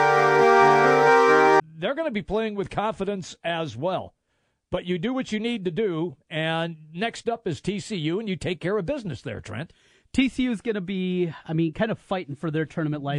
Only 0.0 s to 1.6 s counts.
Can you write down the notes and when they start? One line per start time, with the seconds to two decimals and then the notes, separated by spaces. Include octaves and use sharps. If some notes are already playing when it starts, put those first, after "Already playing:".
Already playing: D3 G4 A#4
0.17 A#3
0.39 A#3
0.61 D3
0.83 C4
1.05 C4
1.28 D#3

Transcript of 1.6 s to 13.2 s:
they're going to be playing with confidence as well. But you do what you need to do, and next up is TCU, and you take care of business there, Trent. TCU is going to be, I mean, kind of fighting for their tournament life.